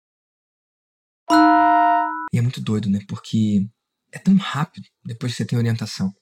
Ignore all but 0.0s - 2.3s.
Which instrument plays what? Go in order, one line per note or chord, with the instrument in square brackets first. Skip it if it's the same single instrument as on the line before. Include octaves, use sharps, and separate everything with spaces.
[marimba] D#4 [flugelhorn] F5 [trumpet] A#5 [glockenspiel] B5 E6 F#6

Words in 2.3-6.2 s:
E é muito doido, né? Porque é tão rápido depois que você tem orientação.